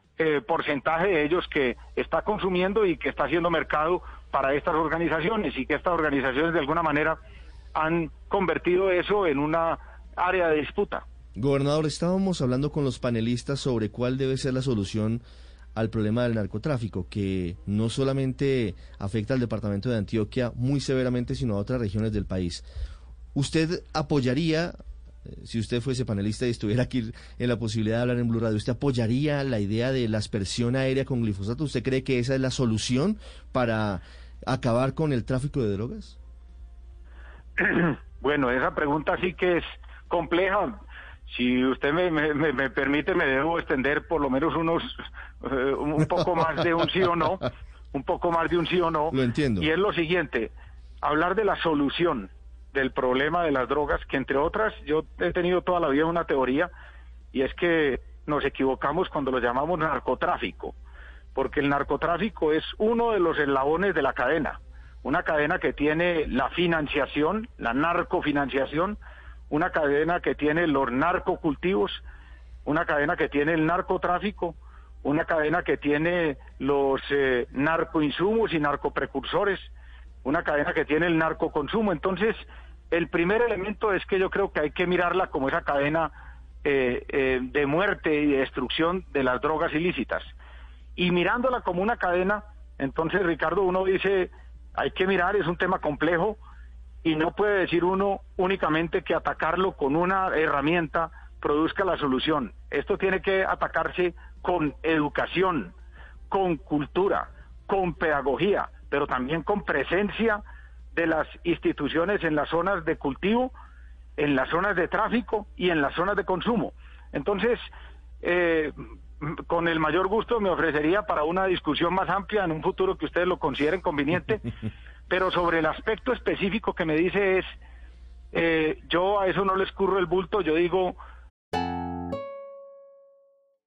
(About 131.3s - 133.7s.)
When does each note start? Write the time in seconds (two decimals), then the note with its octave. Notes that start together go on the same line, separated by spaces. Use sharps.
131.53 F2 F#5 G#5 A5
132.12 C#5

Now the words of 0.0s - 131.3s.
eh, porcentaje de ellos que está consumiendo y que está haciendo mercado para estas organizaciones y que estas organizaciones de alguna manera han convertido eso en una área de disputa. Gobernador, estábamos hablando con los panelistas sobre cuál debe ser la solución al problema del narcotráfico, que no solamente afecta al departamento de Antioquia muy severamente, sino a otras regiones del país. ¿Usted apoyaría, eh, si usted fuese panelista y estuviera aquí en la posibilidad de hablar en Blue Radio, ¿usted apoyaría la idea de la aspersión aérea con glifosato? ¿Usted cree que esa es la solución para acabar con el tráfico de drogas? Bueno, esa pregunta sí que es compleja. Si usted me, me, permite, me debo extender por lo menos unos, eh, un poco más de un sí o no, un poco más de un sí o no. Lo entiendo. Y es lo siguiente, hablar de la solución del problema de las drogas, que entre otras yo he tenido toda la vida una teoría, y es que nos equivocamos cuando lo llamamos narcotráfico, porque el narcotráfico es uno de los eslabones de la cadena una cadena que tiene la financiación, la narcofinanciación, una cadena que tiene los narcocultivos, una cadena que tiene el narcotráfico, una cadena que tiene los eh, narcoinsumos y narcoprecursores, una cadena que tiene el narcoconsumo. Entonces, el primer elemento es que yo creo que hay que mirarla como esa cadena eh, eh, de muerte y de destrucción de las drogas ilícitas. Y mirándola como una cadena, entonces, Ricardo, uno dice, hay que mirar, es un tema complejo y no puede decir uno únicamente que atacarlo con una herramienta produzca la solución. Esto tiene que atacarse con educación, con cultura, con pedagogía, pero también con presencia de las instituciones en las zonas de cultivo, en las zonas de tráfico y en las zonas de consumo. Entonces, eh, con el mayor gusto me ofrecería para una discusión más amplia en un futuro que ustedes lo consideren conveniente, pero sobre el aspecto específico que me dice es, eh, yo a eso no les curro el bulto, yo digo,